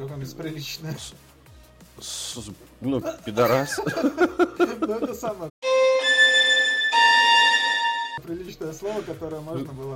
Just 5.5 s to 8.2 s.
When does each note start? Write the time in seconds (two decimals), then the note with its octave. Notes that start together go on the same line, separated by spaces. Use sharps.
5.64 C5
6.02 A6
6.92 A#5 A6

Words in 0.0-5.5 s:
какое-нибудь приличное. С, ну, пидорас. Ну, это самое